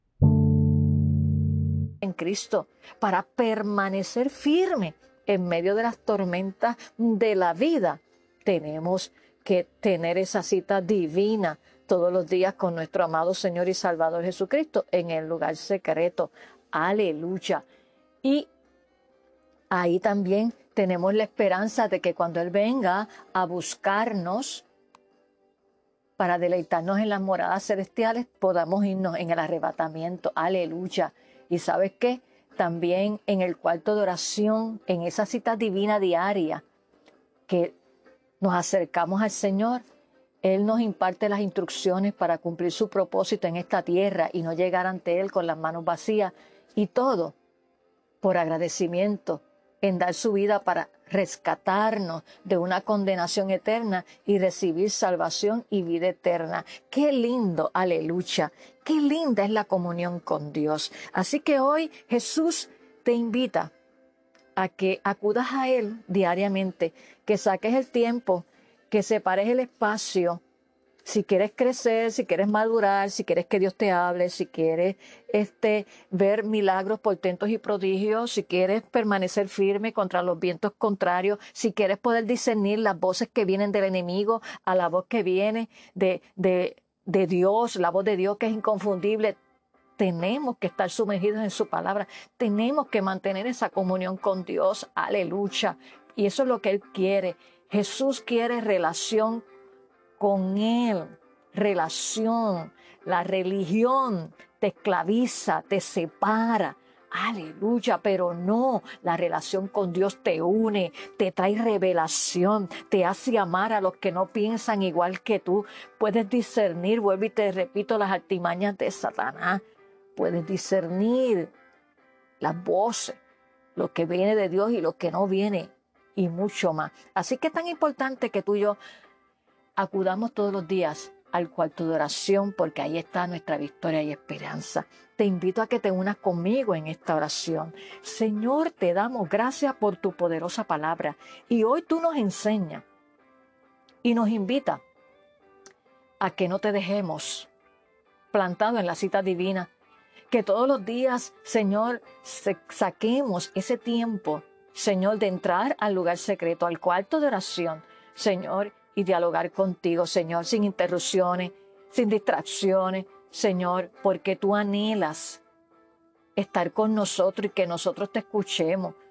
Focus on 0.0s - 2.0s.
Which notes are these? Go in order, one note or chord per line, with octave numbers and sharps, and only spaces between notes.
F#2 D3 A3